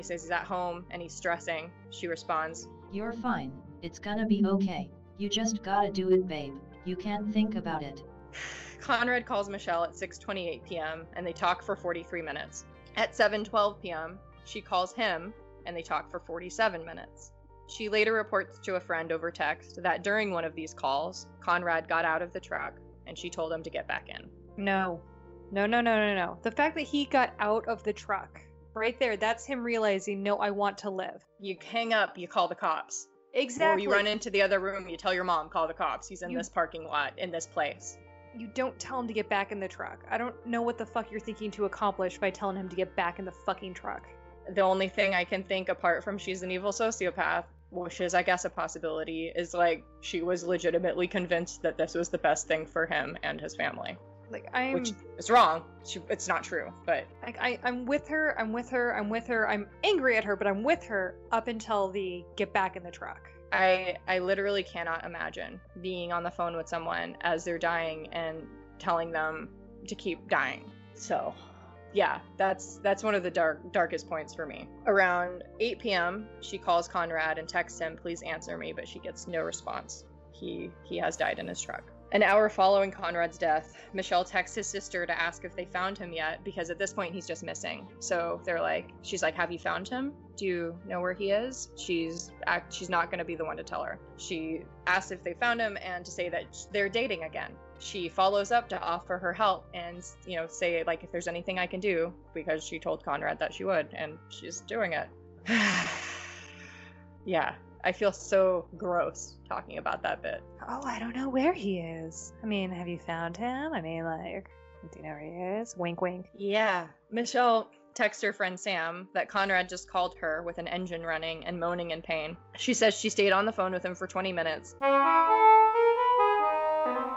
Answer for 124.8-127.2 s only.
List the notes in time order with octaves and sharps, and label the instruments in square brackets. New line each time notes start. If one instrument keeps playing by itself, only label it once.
[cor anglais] C#4
E4
A4
A#4
B4
G#4
D#4
B3
C4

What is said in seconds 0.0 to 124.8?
says he's at home and he's stressing. She responds, You're fine. It's gonna be okay. You just gotta do it, babe. You can't think about it. Conrad calls Michelle at 6:28 p.m. and they talk for 43 minutes. At 7:12 p.m., she calls him and they talk for 47 minutes. She later reports to a friend over text that during one of these calls, Conrad got out of the truck and she told him to get back in. No. No, no, no, no, no. The fact that he got out of the truck, right there, that's him realizing, no, I want to live. You hang up, you call the cops. Exactly. Or you run into the other room, you tell your mom, call the cops. He's in You- this parking lot in this place. You don't tell him to get back in the truck. I don't know what the fuck you're thinking to accomplish by telling him to get back in the fucking truck. The only thing I can think apart from she's an evil sociopath, which is I guess a possibility, is like she was legitimately convinced that this was the best thing for him and his family. Like I'm Which is wrong. She, it's not true, but like I, I'm with her, I'm with her, I'm with her, I'm angry at her, but I'm with her up until the get back in the truck. I I literally cannot imagine being on the phone with someone as they're dying and telling them to keep dying. So, yeah, that's that's one of the dark darkest points for me. Around 8 p.m., she calls Conrad and texts him, "Please answer me," but she gets no response. He he has died in his truck. An hour following Conrad's death, Michelle texts his sister to ask if they found him yet because at this point he's just missing. So they're like, she's like, "Have you found him? Do you know where he is?" She's act she's not going to be the one to tell her. She asks if they found him and to say that they're dating again. She follows up to offer her help and you know say like if there's anything I can do because she told Conrad that she would and she's doing it. yeah, I feel so gross talking about that bit. Oh, I don't know where he is. I mean, have you found him? I mean, like, do you know where he is? Wink, wink. Yeah. Michelle texts her friend Sam that Conrad just called her with an engine running and moaning in pain. She says she stayed on the phone with him for 20 minutes.